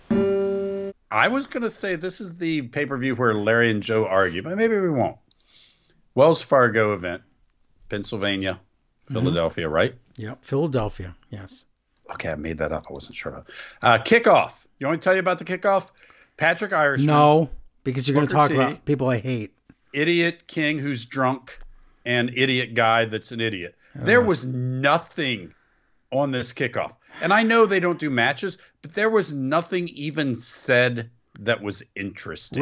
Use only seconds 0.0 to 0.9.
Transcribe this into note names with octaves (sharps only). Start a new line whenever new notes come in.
G3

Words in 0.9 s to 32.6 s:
I was gonna say this is the pay per view where Larry and Joe argue, but maybe we won't. Wells Fargo event, Pennsylvania, Mm-hmm. Philadelphia, right? Yep. Philadelphia. Yes. Okay, I made that up. I wasn't sure. About. Uh, kickoff. You want me to tell you about the kickoff? Patrick Irish. No, because you're going to talk T. about people I hate. idiot king who's drunk, and idiot guy that's an idiot. There uh-huh. was nothing on this kickoff, and I know they don't do matches, but there was nothing even said that was interesting.